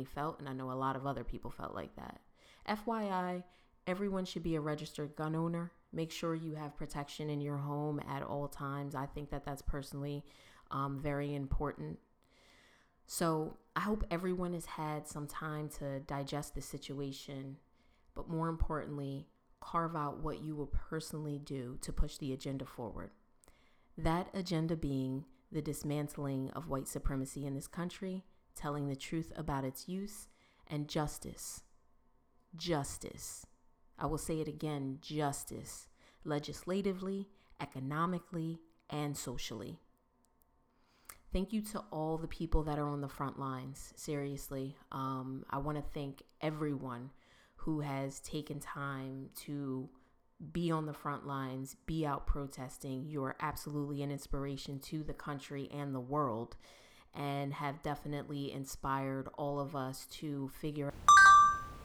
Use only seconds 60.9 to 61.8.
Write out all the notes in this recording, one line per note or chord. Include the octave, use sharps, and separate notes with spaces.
D6
G6
D6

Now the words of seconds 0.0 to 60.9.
felt, and I know a lot of other people felt like that. FYI, everyone should be a registered gun owner. Make sure you have protection in your home at all times. I think that that's personally um, very important. So I hope everyone has had some time to digest the situation, but more importantly, carve out what you will personally do to push the agenda forward. That agenda being the dismantling of white supremacy in this country telling the truth about its use, and justice. Justice. I will say it again justice, legislatively, economically, and socially. Thank you to all the people that are on the front lines. Seriously, um, I want to thank everyone who has taken time to be on the front lines, be out protesting. You are absolutely an inspiration to the country and the world and have definitely inspired all of us to figure